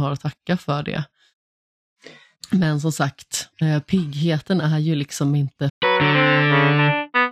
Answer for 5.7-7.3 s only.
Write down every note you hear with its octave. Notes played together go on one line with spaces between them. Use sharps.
F#3 B4
D3
C4
C#3
D4
B3